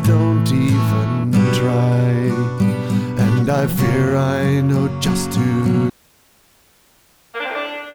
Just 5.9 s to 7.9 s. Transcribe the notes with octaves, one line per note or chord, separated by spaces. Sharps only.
A#3
D4
C4
A2
D4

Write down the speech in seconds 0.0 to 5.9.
don't even try. I fear I know just who